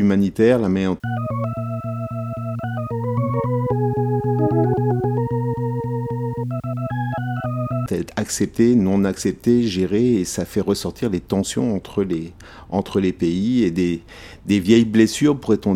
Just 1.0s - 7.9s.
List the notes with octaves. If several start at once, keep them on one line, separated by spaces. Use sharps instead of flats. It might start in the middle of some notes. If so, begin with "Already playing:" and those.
A#2 F#5
D#5
A#2 C#5
E5
A#2
A#2
A#2
A#2
E5
A#2 F#5
D#5
A#2 A#4
B4
B2 C#5
A#4
B2 B4
B2 G#4
B2
B2
D#4
B2 E4
F#4
B2 G#4
F#4
B2 G#4
A#4
B2
B2
B2
B2
B2
E5
B2 E5
E5
B2 G#5
E5
B2 F#5
E5
B2 D#5
B2 E5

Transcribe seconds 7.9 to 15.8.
elle est acceptée, non acceptée, gérée, et ça fait ressortir les tensions entre les, entre les pays et des, des vieilles blessures, pourrait-on